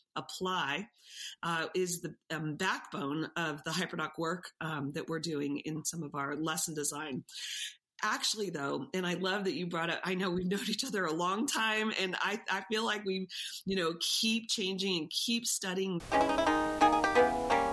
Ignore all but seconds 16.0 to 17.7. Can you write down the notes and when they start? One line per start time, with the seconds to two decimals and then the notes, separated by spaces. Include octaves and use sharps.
16.12 E3 G#3 C#4 G4
16.21 E4
16.29 D#4
16.38 E4
16.46 D#3 G#3 D#4
16.81 D#3 A#3 D#4 G#4
16.92 G#4
17.04 G4
17.15 C#3 E3 G3 B3
17.50 G3 A#3 C#4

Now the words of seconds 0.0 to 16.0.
apply uh, is the um, backbone of the hyperdoc work um, that we're doing in some of our lesson design. Actually though and i love that you brought up i know we've known each other a long time and i, I feel like we you know keep changing and keep studying